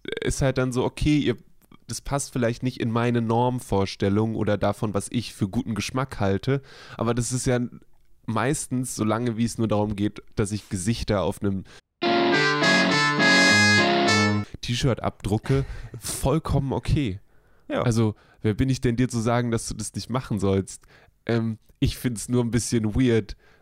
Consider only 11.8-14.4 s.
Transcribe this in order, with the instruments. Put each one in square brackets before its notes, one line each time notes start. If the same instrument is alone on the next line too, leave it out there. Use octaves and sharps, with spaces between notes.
[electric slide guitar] A#3 C#4 F4
[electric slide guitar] D3 [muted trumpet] G4
[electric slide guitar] F#3 A#3 C#4 E4 [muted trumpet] G#4
[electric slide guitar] D3 [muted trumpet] A4
[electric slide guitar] F#3 A#3 C#4 E4 [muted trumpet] G#4
[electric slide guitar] G#2
F3 G#3 C#4 F4
[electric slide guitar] G#2 [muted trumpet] A4